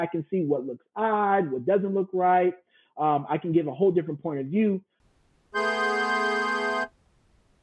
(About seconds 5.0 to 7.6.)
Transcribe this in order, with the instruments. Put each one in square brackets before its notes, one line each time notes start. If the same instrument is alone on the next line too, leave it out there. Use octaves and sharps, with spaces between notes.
[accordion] A3 B3 G#4 C6 G6